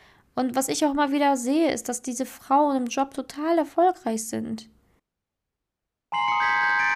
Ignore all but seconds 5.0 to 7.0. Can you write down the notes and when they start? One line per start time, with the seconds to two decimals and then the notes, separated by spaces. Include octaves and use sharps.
6.12 G#5 A#5 C6 C7 F#7
6.28 D#6 C#7
6.40 G6 G#6 B6
6.63 G6
6.79 G6 A6 D7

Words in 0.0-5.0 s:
Und was ich auch mal wieder sehe, ist, dass diese Frauen im Job total erfolgreich sind.